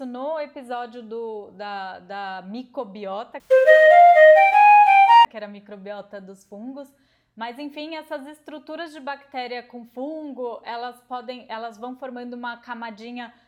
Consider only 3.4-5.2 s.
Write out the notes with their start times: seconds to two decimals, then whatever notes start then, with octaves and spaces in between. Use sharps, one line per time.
3.51 C5
3.66 D#5
3.90 F5
4.15 D#5
4.36 G5
4.53 G#5
4.86 G5
5.08 A#5